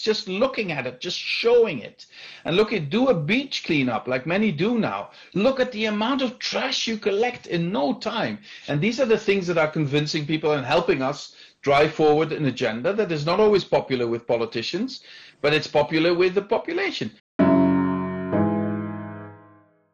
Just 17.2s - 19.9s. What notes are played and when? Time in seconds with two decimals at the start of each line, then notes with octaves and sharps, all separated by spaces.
17.39 F#2 C#3 F#3 E4
18.32 G#2 E3 D#4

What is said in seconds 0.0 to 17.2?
just looking at it, just showing it, and look at do a beach cleanup like many do now. Look at the amount of trash you collect in no time, and these are the things that are convincing people and helping us drive forward an agenda that is not always popular with politicians, but it's popular with the population.